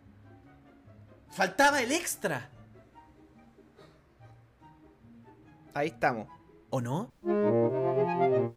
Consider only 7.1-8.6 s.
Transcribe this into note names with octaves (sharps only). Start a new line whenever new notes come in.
G#3 F4
A#2 D#4
C3 D#4
D#4
F3
F4
F3 G#4
G#5
C3
F5
A#2 D#5